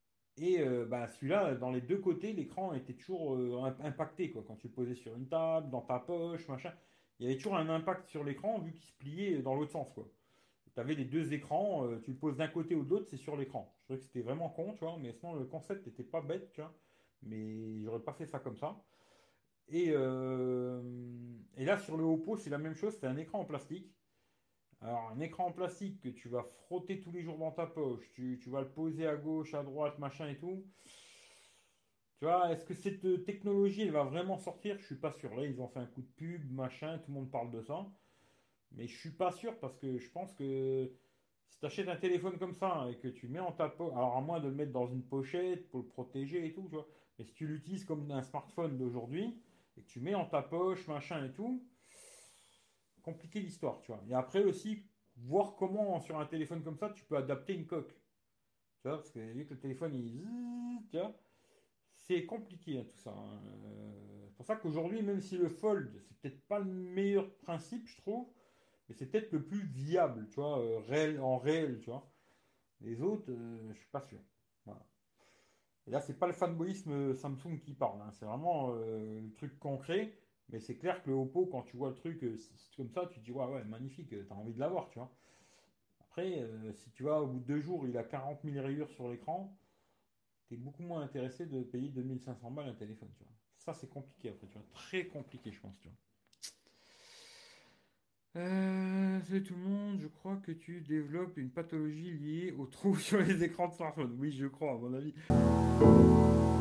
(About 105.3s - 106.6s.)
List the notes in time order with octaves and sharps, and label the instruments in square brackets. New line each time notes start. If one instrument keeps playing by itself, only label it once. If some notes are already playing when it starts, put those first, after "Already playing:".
Already playing: [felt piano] E2 B2 A3
E2 B2 A3 E4